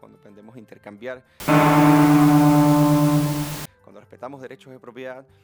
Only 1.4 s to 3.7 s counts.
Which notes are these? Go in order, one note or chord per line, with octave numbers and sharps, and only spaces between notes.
D3 D#3 D4 D#4